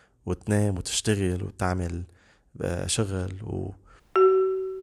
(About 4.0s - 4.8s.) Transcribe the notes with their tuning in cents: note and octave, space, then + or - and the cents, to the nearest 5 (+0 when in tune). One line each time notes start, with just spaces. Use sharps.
F#4 +40